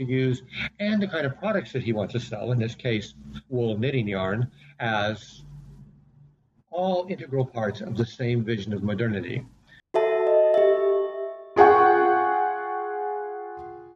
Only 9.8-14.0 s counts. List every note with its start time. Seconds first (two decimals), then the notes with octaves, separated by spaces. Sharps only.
9.94 F#4 A4 E5 A5
10.27 D#5
10.54 G4 E5
11.56 F4 G#4 F#5 G5 C#6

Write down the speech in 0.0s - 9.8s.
use, and the kind of products that he wants to sell, in this case, wool knitting yarn, as all integral parts of the same vision of modernity.